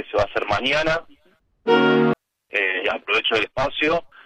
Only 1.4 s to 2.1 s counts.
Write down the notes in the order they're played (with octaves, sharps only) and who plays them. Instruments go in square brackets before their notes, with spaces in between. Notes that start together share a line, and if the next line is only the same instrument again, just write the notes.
[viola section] D#3 A#3 C#4 F#4 A#4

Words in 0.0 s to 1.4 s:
se va a hacer mañana,